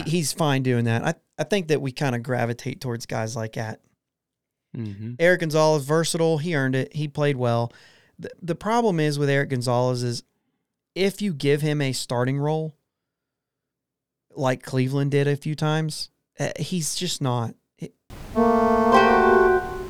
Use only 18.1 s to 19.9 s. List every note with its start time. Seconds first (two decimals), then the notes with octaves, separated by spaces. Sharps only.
18.35 A3 A#3
18.92 F#4 G4 C5